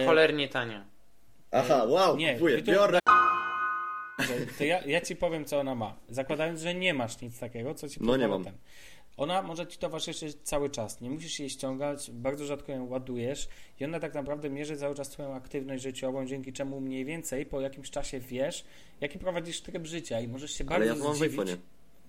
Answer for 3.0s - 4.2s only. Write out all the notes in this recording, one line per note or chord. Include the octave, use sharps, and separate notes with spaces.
C6 D#6 F#6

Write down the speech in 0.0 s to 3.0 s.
cholernie tania. Aha, wow, nie, kupuję, to, biorę.